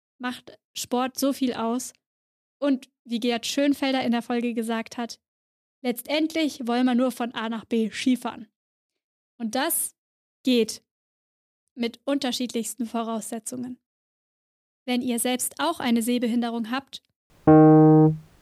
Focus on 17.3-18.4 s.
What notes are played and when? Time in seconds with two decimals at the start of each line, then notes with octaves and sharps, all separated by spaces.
17.47 D#3